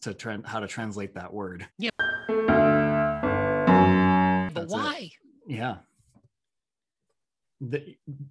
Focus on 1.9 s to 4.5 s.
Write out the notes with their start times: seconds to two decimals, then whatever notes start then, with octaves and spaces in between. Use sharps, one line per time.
1.99 G6
2.29 A3
2.48 D2
3.23 G1
3.67 F#2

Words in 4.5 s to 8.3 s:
but That's it. why? Yeah. The,